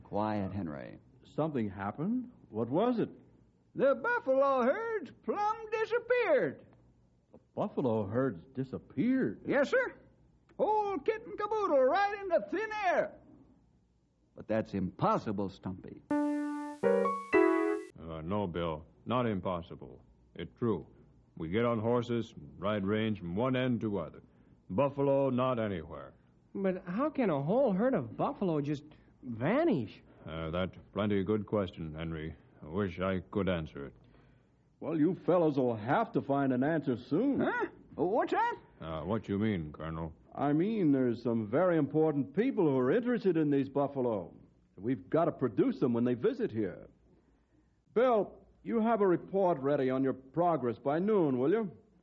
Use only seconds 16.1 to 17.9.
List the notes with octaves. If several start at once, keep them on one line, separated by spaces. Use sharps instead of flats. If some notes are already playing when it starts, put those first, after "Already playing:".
D4
G3 A#4 B4 C#5
C#6
E4 F#4 G#4 C#6 B6 E7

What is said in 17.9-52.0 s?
Uh, no, Bill. Not impossible. It's true. We get on horses, ride range from one end to other. Buffalo, not anywhere. But how can a whole herd of buffalo just vanish? Uh, that's plenty good question, Henry. I wish I could answer it. Well, you fellows will have to find an answer soon. Huh? What's that? Uh, what you mean, Colonel? I mean, there's some very important people who are interested in these buffalo. We've got to produce them when they visit here. Bill, you have a report ready on your progress by noon, will you?